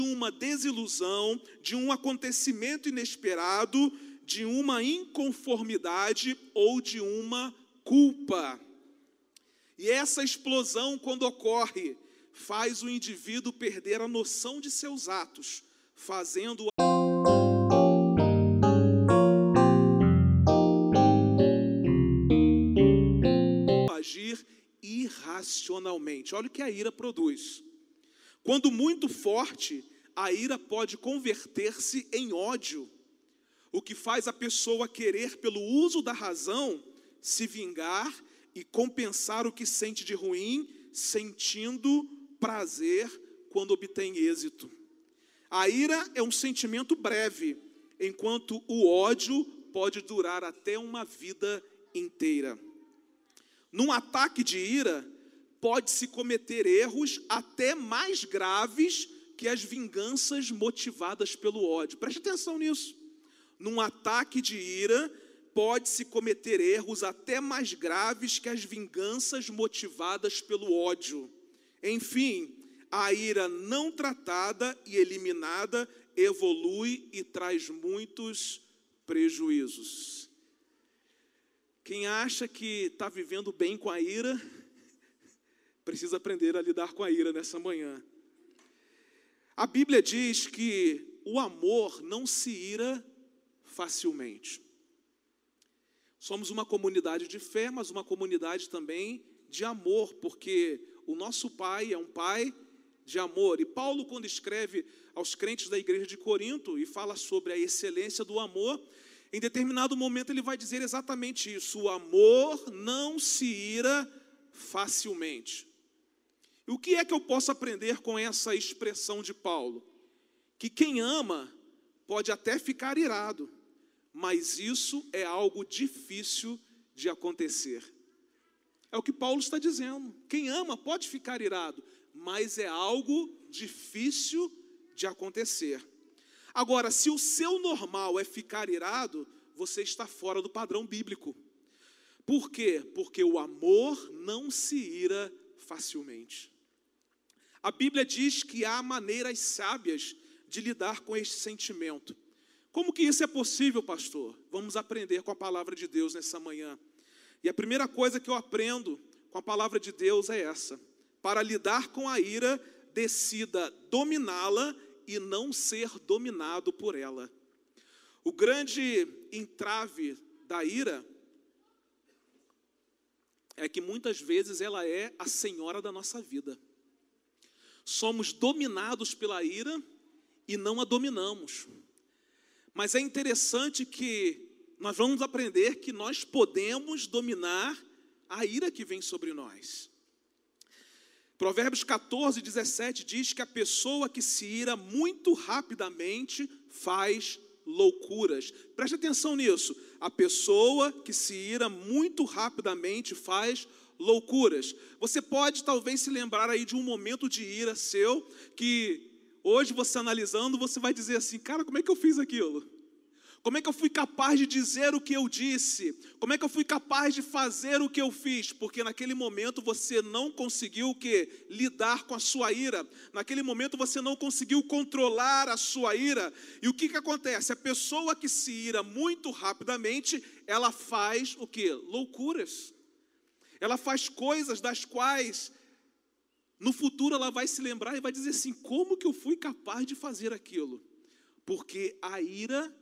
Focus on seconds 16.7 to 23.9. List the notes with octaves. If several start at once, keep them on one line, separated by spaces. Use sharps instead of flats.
F3 C4 F4 C5
G#2 G3 C4 F4 C5
F3 A#3 C#4 G4
G2 D#3 G3 A#3 D#4
G#2 G3 C#4 G#4
F3 A#3 F4 A#4 C#5
A#2 F3 C4 G4 C5
F2 C3 G3
F3 A#3 D#4 G4
G#2 D#3 G3 C4 G4
A#2 G3 C#4
C#2 C3 F3
D#2 D#3 A#3
C#2 C#3 G3
A#2 F3 C4
C3 G3 C4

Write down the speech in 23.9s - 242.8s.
agir irracionalmente. Olha o que a ira produz. Quando muito forte, a ira pode converter-se em ódio, o que faz a pessoa querer, pelo uso da razão, se vingar e compensar o que sente de ruim, sentindo prazer quando obtém êxito. A ira é um sentimento breve, enquanto o ódio pode durar até uma vida inteira. Num ataque de ira, pode-se cometer erros até mais graves que as vinganças motivadas pelo ódio. Preste atenção nisso. Num ataque de ira, pode-se cometer erros até mais graves que as vinganças motivadas pelo ódio. Enfim, a ira não tratada e eliminada evolui e traz muitos prejuízos. Quem acha que está vivendo bem com a ira, precisa aprender a lidar com a ira nessa manhã. A Bíblia diz que o amor não se ira facilmente. Somos uma comunidade de fé, mas uma comunidade também de amor, porque o nosso Pai é um Pai de amor. E Paulo, quando escreve aos crentes da igreja de Corinto e fala sobre a excelência do amor, em determinado momento ele vai dizer exatamente isso: o amor não se ira facilmente. E o que é que eu posso aprender com essa expressão de Paulo? Que quem ama pode até ficar irado, mas isso é algo difícil de acontecer. É o que Paulo está dizendo. Quem ama pode ficar irado, mas é algo difícil de acontecer. Agora, se o seu normal é ficar irado, você está fora do padrão bíblico. Por quê? Porque o amor não se ira facilmente. A Bíblia diz que há maneiras sábias de lidar com este sentimento. Como que isso é possível, pastor? Vamos aprender com a palavra de Deus nessa manhã. E a primeira coisa que eu aprendo com a palavra de Deus é essa: para lidar com a ira, decida dominá-la e não ser dominado por ela. O grande entrave da ira é que muitas vezes ela é a senhora da nossa vida. Somos dominados pela ira e não a dominamos. Mas é interessante que nós vamos aprender que nós podemos dominar a ira que vem sobre nós. Provérbios 14, 17 diz que a pessoa que se ira muito rapidamente faz loucuras. Preste atenção nisso. A pessoa que se ira muito rapidamente faz loucuras. Você pode talvez se lembrar aí de um momento de ira seu que hoje você analisando, você vai dizer assim: "Cara, como é que eu fiz aquilo?" Como é que eu fui capaz de dizer o que eu disse? Como é que eu fui capaz de fazer o que eu fiz? Porque naquele momento você não conseguiu o lidar com a sua ira. Naquele momento você não conseguiu controlar a sua ira. E o que que acontece? A pessoa que se ira muito rapidamente, ela faz o que? Loucuras. Ela faz coisas das quais no futuro ela vai se lembrar e vai dizer assim: como que eu fui capaz de fazer aquilo? Porque a ira